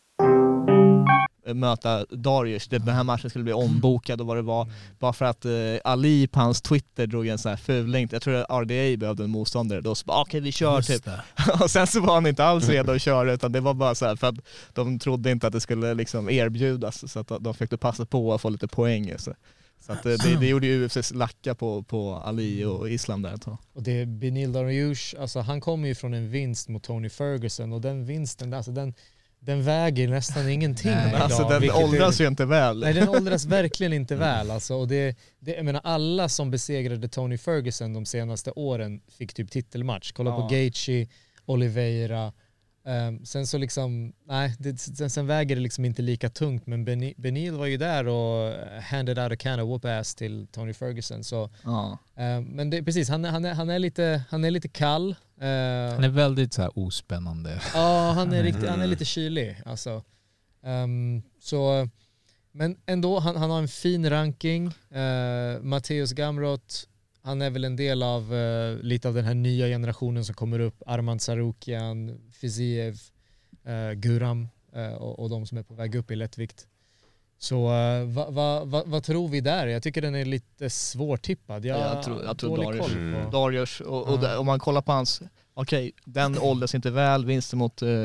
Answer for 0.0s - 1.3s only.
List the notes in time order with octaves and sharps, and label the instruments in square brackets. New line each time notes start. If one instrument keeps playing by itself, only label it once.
[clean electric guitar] E2 C3 [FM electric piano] G4
[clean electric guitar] C#3 [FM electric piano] G3
[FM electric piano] G5 C#6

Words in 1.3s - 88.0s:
möta Darius. Den här matchen skulle bli ombokad och vad det var. Bara för att eh, Ali på hans Twitter drog en sån här fuling. Jag tror att RDA behövde en motståndare. Då så bara okej vi kör Just typ. och sen så var han inte alls redo att köra utan det var bara så här för att de trodde inte att det skulle liksom erbjudas. Så att de försökte passa på att få lite poäng. Så, så att eh, det, det gjorde ju UFCs lacka på, på Ali och Islam där ett tag. Och det är Benil Dariush, alltså han kommer ju från en vinst mot Tony Ferguson och den vinsten, alltså den, den väger nästan ingenting Nej. idag. Alltså den vilket är- åldras ju inte väl. Nej den åldras verkligen inte väl alltså. Och det, det, jag menar alla som besegrade Tony Ferguson de senaste åren fick typ titelmatch. Kolla Ja. på Gaethje, Oliveira. Ehm, sen så liksom, nej, det, sen, sen väger det liksom inte lika tungt men Beni- Benil var ju där och handed out a can of whoop ass till Tony Ferguson. Så, Ja. ehm, men det, precis, han, är- han, är, han, är lite, han är lite kall. Ehm, Han är väldigt så här ospännande. Ja, han är, riktigt, han är lite kylig. Alltså. Ehm, så, men ändå, han, han har en fin ranking. Uh, Matteus Gamrot, han är väl en del av eh, lite av den här nya generationen som kommer upp. Arman Sarukian, Fiziev, uh, Guram eh, och, och de som är på väg upp i lättvikt. Så uh, vad va, va, vad tror vi där? Jag tycker den är lite svårtippad. Jag, Jag tror- jag tror Darius. koll Mm. på- Darius, och, och där, om man kollar på hans, okej, den åldras inte väl, vinsten mot eh,